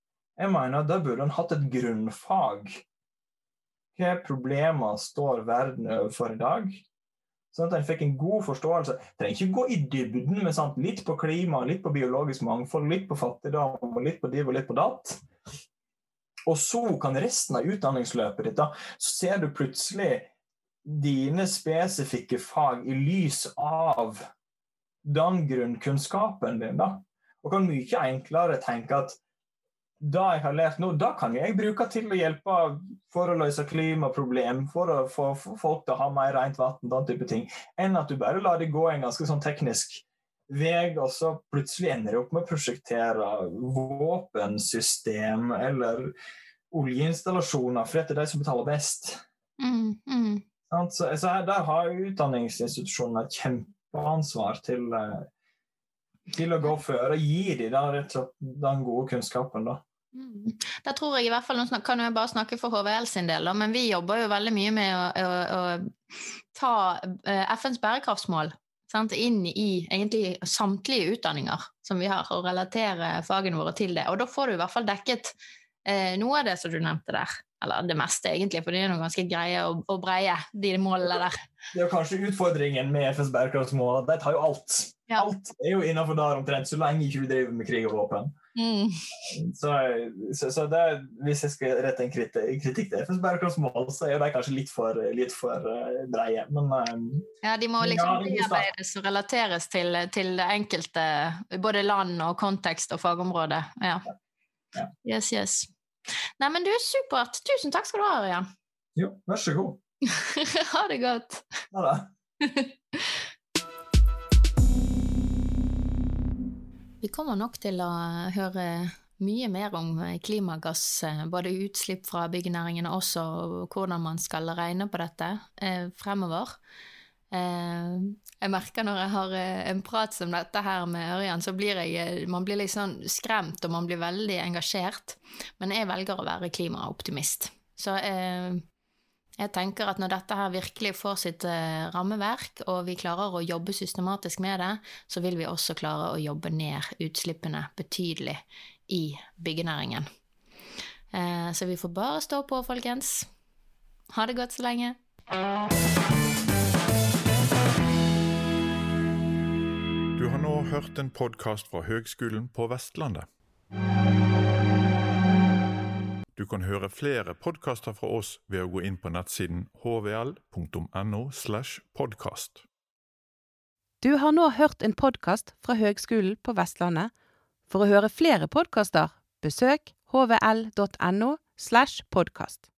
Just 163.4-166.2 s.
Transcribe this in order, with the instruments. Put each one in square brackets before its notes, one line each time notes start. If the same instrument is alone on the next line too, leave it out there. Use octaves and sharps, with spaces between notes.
[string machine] G#2 F#3 G5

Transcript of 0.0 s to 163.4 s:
Jeg mener at Da burde en hatt et grunnfag. Hvilke problemer står verden overfor i dag? Sånn at en fikk en god forståelse. Trenger ikke gå i dybden med sant? litt på klima, litt på biologisk mangfold, litt på fattigdom, og litt på div og litt på datt. Og så kan resten av utdanningsløpet ditt da, så ser du plutselig dine spesifikke fag i lys av den grunnkunnskapen din. da. Og kan mye enklere tenke at det jeg har lært nå, da kan jeg bruke til å hjelpe for å løse klimaproblem, for å få folk til å ha mer rent vann, den type ting, enn at du bare lar det gå en ganske sånn teknisk vei, og så plutselig ender du opp med å prosjektere våpensystem eller oljeinstallasjoner, for det er de som betaler best. Mm, mm. Så, så her, Der har utdanningsinstitusjonene et kjempeansvar til, eh, til å gå før og gi dem den gode kunnskapen. da. Mm. Da tror jeg i hvert fall, Nå kan jeg bare snakke for HVL sin del, men vi jobber jo veldig mye med å, å, å ta eh, FNs bærekraftsmål sant, inn i egentlig samtlige utdanninger som vi har, og relatere fagene våre til det. Og da får du i hvert fall dekket eh, noe av det som du nevnte der. Eller det meste, egentlig, for de er noe ganske greie og, og breie, de målene der. Det er jo kanskje utfordringen med FNs bærekraftsmål at de tar jo alt. Ja. Alt er jo innenfor der omtrent, så lenge ikke du driver med krig og våpen. Mm. Så, så, så det, hvis jeg skal rette en kritikk, kritikk til FNs bærekraftsmål, så er de kanskje litt for, litt for uh, breie. Men uh, Ja, de må liksom Ja, er bearbeides og relateres til, til det enkelte, både land og kontekst og fagområde. Ja. Ja. Yes, yes. Nei, men du, supert. Tusen takk skal du ha, Ørjan. jo, vær så god. ha det godt. Ha det. Vi kommer nok til å høre mye mer om klimagass, eh, både utslipp fra byggenæringen og også hvordan man skal regne på dette eh, fremover. Eh, jeg merker når jeg har eh, en prat som dette her med Ørjan, så blir jeg, eh, man blir litt sånn skremt, og man blir veldig engasjert. Men jeg velger å være klimaoptimist. Så jeg, jeg tenker at når dette her virkelig får sitt rammeverk, og vi klarer å jobbe systematisk med det, så vil vi også klare å jobbe ned utslippene betydelig i byggenæringen. Så vi får bare stå på, folkens. Ha det godt så lenge. Har nå hørt en podkast fra Høgskolen på Vestlandet.